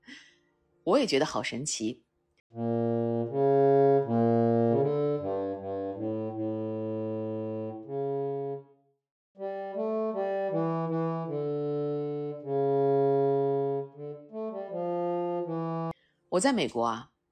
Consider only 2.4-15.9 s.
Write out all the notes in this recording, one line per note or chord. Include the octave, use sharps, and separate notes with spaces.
A#2
C#3
A#2
C#3
D3
G2
G2
A2
A2
C#3
G3
A3
G3
E3
E3
D3
C#3
D3
A3
G3
F3
E3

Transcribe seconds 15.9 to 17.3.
我在美国啊。